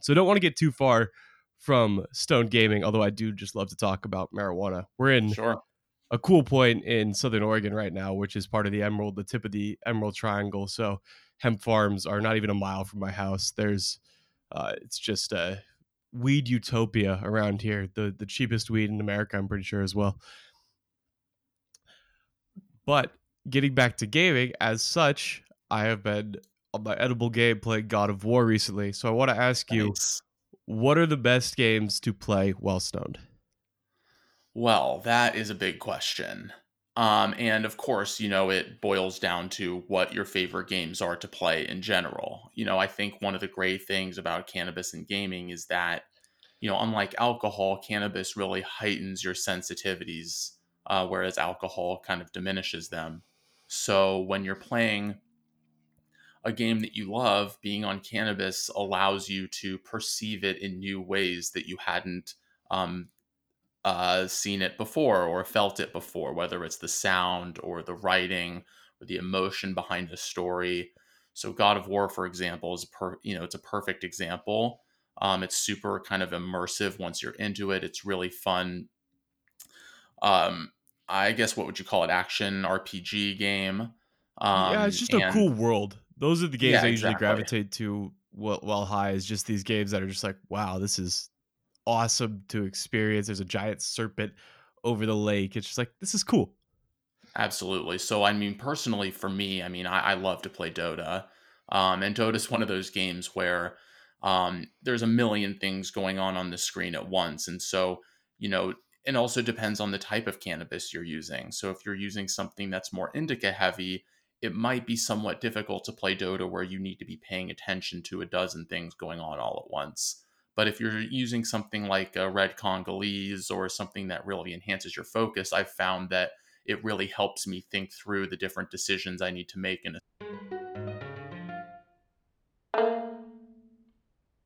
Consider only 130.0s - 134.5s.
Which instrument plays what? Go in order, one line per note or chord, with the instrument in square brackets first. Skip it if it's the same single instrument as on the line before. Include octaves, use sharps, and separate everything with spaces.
[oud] G#3
B4
F#4
G#2
D#5
C#3
C#3
F3
F4
[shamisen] A3 A#3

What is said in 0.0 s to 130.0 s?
So don't want to get too far from Stone Gaming, although I do just love to talk about marijuana. We're in sure a cool point in Southern Oregon right now, which is part of the Emerald, the tip of the Emerald Triangle. So hemp farms are not even a mile from my house. There's, uh, it's just a weed utopia around here. The the cheapest weed in America, I'm pretty sure as well. But getting back to gaming, as such, I have been on my edible game playing God of War recently. So I want to ask you, what are the best games to play while stoned? Well, that is a big question. Um, and of course, you know, it boils down to what your favorite games are to play in general. You know, I think one of the great things about cannabis and gaming is that, you know, unlike alcohol, cannabis really heightens your sensitivities, uh, whereas alcohol kind of diminishes them. So when you're playing a game that you love, being on cannabis allows you to perceive it in new ways that you hadn't um, uh, seen it before or felt it before, whether it's the sound or the writing or the emotion behind the story. So, God of War, for example, is per you know it's a perfect example. Um, it's super kind of immersive once you're into it. It's really fun. Um, I guess what would you call it? Action RPG game. Um, yeah, it's just and, a cool world. Those are the games yeah, I usually exactly. gravitate to while, while high. Is just these games that are just like, wow, this is awesome to experience. There's a giant serpent over the lake. It's just like this is cool. Absolutely. So, I mean, personally, for me, I mean, I, I love to play Dota. Um, and Dota is one of those games where um, there's a million things going on on the screen at once. And so, you know, it also depends on the type of cannabis you're using. So, if you're using something that's more indica heavy, it might be somewhat difficult to play Dota where you need to be paying attention to a dozen things going on all at once. But if you're using something like a red Congolese or something that really enhances your focus, I've found that it really helps me think through the different decisions I need to make in a